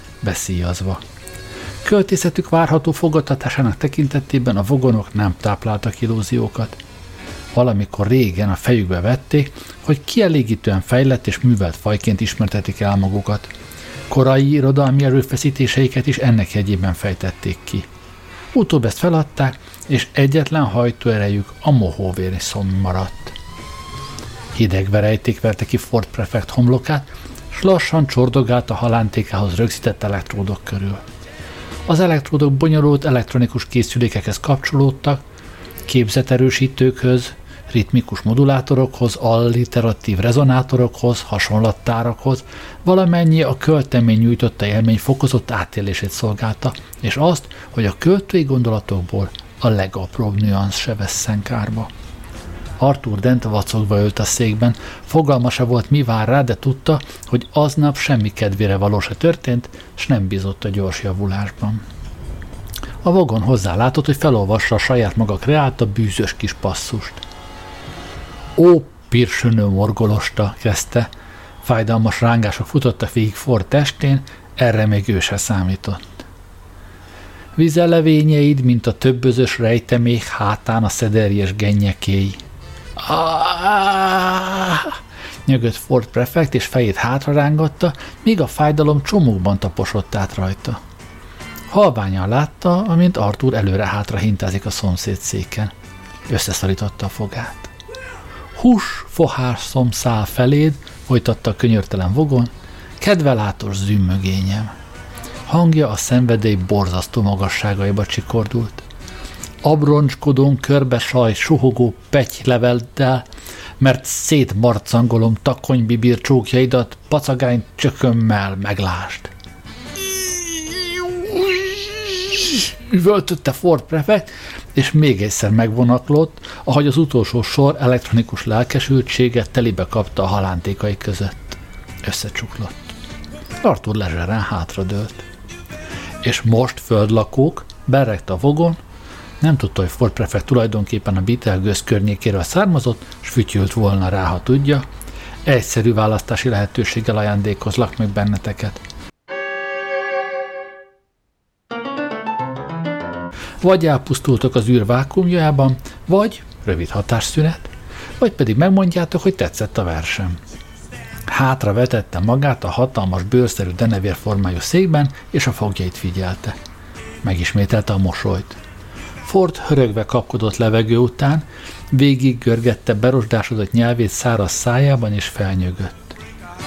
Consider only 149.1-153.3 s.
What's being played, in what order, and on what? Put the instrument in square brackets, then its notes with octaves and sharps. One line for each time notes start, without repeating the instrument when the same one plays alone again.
[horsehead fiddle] G4 C#5
[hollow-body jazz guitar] A#3
C#4
D4
A3
A5
C3
C#2
E3
D4
F2
F2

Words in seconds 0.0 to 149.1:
beszíjazva. Költészetük várható fogadtatásának tekintetében a vogonok nem tápláltak illúziókat. Valamikor régen a fejükbe vették, hogy kielégítően fejlett és művelt fajként ismertetik el magukat– Korai irodalmi erőfeszítéseiket is ennek jegyében fejtették ki. Utóbb ezt feladták, és egyetlen hajtóerejük a mohóvéri szom maradt. Hideg verejték verte ki Ford prefekt homlokát, s lassan csordogált a halántékához rögzített elektródok körül. Az elektródok bonyolult elektronikus készülékekhez kapcsolódtak, képzeterősítőkhöz, ritmikus modulátorokhoz, alliteratív rezonátorokhoz, hasonlattárakhoz, valamennyi a költemény nyújtotta élmény fokozott átélését szolgálta, és azt, hogy a költői gondolatokból a legapróbb nüansz se vesszen kárba. Arthur Dent vacogva ült a székben, fogalma se volt mi vár rá, de tudta, hogy aznap semmi kedvére való se történt, s nem bizott a gyors javulásban. A vogon hozzálátott, hogy felolvassa a saját maga kreálta bűzös kis passzust. Ó, pirsönő morgolosta, kezdte. Fájdalmas rángások futottak végig Ford testén, erre még ő se számított. Vizelevényeid, mint a többözös rejtemék hátán a szederjes gennyekéi. Nyögött Ford prefekt, és fejét hátra rángatta, míg a fájdalom csomókban taposott át rajta. Halványan látta, amint Arthur előre-hátra hintázik a szomszéd széken. Összeszorította a fogát. Hús, fohászom száll feléd, folytatta a könyörtelen vogon, kedvelátos zümmögényem. Hangja a szenvedély borzasztó magasságaiba csikordult. Abroncskodón körbe saj suhogó leveldel, mert szétmarcangolom takonybibír csókjaidat pacagány csökömmel meglást üvöltötte Ford prefekt, és még egyszer megvonaklott, ahogy az utolsó sor elektronikus lelkesültséget telibe kapta a halántékai között. Összecsuklott. Arthur lezseren hátradőlt. És most földlakók, beregt a vogon, Nem tudta, hogy Ford prefekt tulajdonképpen a Betelgeuse környékéről származott, s fütyült volna rá, ha tudja. Egyszerű választási lehetőséggel ajándékozlak meg benneteket.